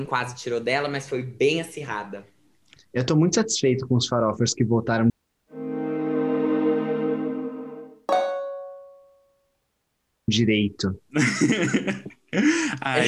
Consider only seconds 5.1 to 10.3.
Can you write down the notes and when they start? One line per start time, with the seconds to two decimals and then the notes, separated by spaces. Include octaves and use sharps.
5.50 D#3 A3 C4 D#4
8.09 C#5 F#5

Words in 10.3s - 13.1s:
direito. Ai,